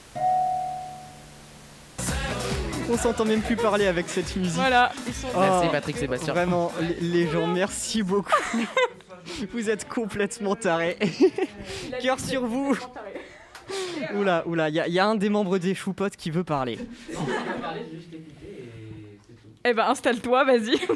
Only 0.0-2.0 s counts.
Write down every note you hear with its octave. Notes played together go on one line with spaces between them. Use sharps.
D2 D#5 F5 F#5